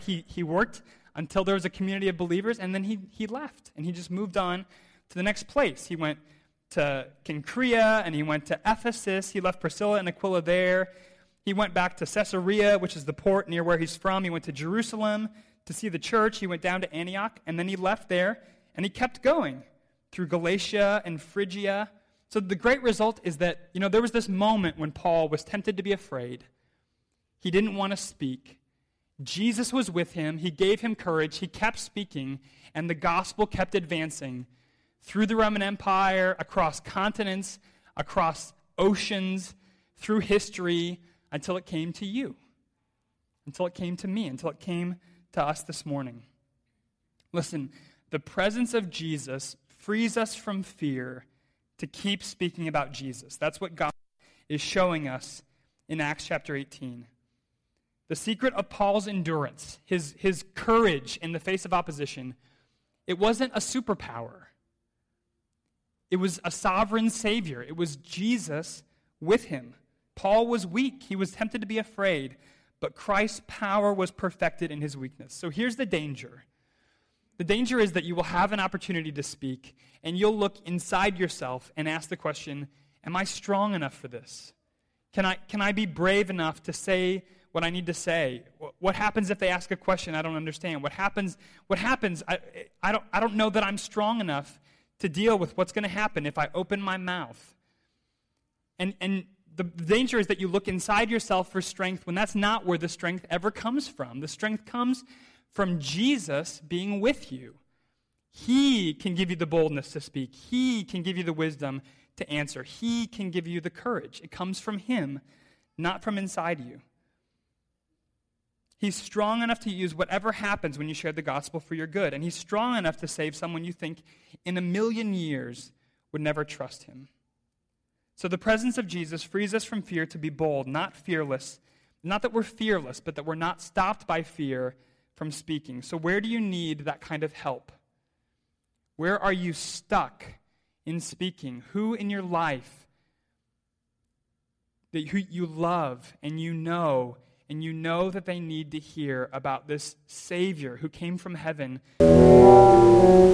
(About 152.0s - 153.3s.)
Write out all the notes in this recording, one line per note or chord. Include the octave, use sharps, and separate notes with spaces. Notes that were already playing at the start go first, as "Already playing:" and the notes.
Already playing: E2
B2
G3
A#2
F#3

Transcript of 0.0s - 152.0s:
He, he worked until there was a community of believers, and then he, he left, and he just moved on to the next place. He went to Cenchrea, and he went to Ephesus. He left Priscilla and Aquila there. He went back to Caesarea, which is the port near where he's from. He went to Jerusalem to see the church. He went down to Antioch, and then he left there, and he kept going through Galatia and Phrygia. So the great result is that, you know, there was this moment when Paul was tempted to be afraid. He didn't want to speak. Jesus was with him. He gave him courage. He kept speaking, and the gospel kept advancing through the Roman Empire, across continents, across oceans, through history, until it came to you, until it came to me, until it came to us this morning. Listen, the presence of Jesus frees us from fear to keep speaking about Jesus. That's what God is showing us in Acts chapter 18. The secret of Paul's endurance, his, his courage in the face of opposition, it wasn't a superpower. It was a sovereign Savior. It was Jesus with him. Paul was weak. He was tempted to be afraid, but Christ's power was perfected in his weakness. So here's the danger the danger is that you will have an opportunity to speak, and you'll look inside yourself and ask the question Am I strong enough for this? Can I, can I be brave enough to say what I need to say? What happens if they ask a question I don't understand? What happens? What happens? I, I, don't, I don't know that I'm strong enough to deal with what's going to happen if I open my mouth. And, and the danger is that you look inside yourself for strength when that's not where the strength ever comes from. The strength comes from Jesus being with you. He can give you the boldness to speak. He can give you the wisdom to answer. He can give you the courage. It comes from Him, not from inside you. He's strong enough to use whatever happens when you share the gospel for your good. And He's strong enough to save someone you think in a million years would never trust Him. So the presence of Jesus frees us from fear to be bold, not fearless. Not that we're fearless, but that we're not stopped by fear from speaking. So, where do you need that kind of help? Where are you stuck in speaking? Who in your life that who you love and you know and you know that they need to hear about this Savior who came from heaven